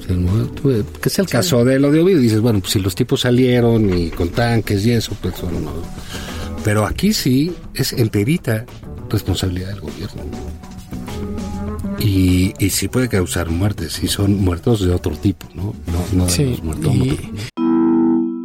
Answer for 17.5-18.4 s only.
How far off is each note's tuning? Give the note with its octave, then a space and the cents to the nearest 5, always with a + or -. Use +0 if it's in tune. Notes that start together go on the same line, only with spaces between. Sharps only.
G3 +0 B3 +0 E4 +0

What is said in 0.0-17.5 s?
O sea, ¿no? Tú, Que es el caso de lo de Ovidio. Dices, bueno, pues si los tipos salieron y con tanques y eso, pues bueno, no. Pero aquí sí es enterita responsabilidad del gobierno. Y, y sí puede causar muertes, y son muertos de otro tipo, ¿no? No, no de Sí, los muertómetros,